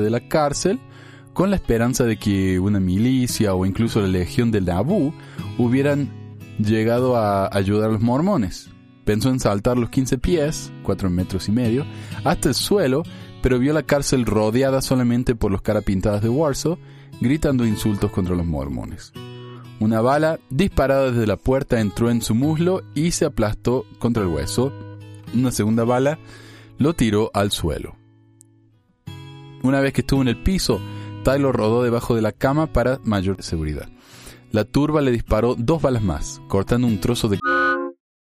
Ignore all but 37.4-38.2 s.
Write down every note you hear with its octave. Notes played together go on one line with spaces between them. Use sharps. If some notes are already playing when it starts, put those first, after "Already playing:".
C#4 F4 C5 D#6 F#6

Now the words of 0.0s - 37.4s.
de la cárcel, con la esperanza de que una milicia o incluso la legión del Nabu hubieran llegado a ayudar a los mormones. Pensó en saltar los 15 pies, 4 metros y medio, hasta el suelo pero vio la cárcel rodeada solamente por los carapintadas de Warsaw, gritando insultos contra los mormones. Una bala disparada desde la puerta entró en su muslo y se aplastó contra el hueso. Una segunda bala lo tiró al suelo. Una vez que estuvo en el piso, Tyler rodó debajo de la cama para mayor seguridad. La turba le disparó dos balas más, cortando un trozo de